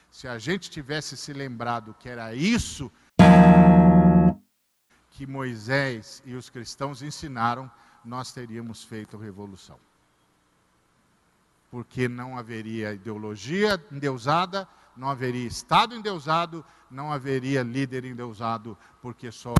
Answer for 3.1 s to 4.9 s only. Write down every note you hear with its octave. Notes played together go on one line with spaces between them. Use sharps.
D#2 F3 F#3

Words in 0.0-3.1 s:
Se a gente tivesse se lembrado que era isso